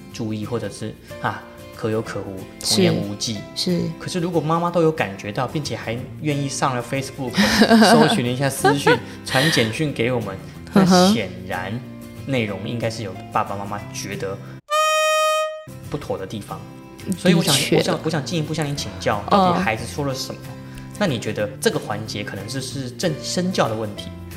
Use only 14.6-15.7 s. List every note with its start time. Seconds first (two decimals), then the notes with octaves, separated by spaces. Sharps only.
14.71 D#5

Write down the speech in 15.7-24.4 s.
不妥的地方。所以我想，我想，我想进一步向您请教，到底孩子说了什么？那你觉得这个环节可能是是正身教的问题、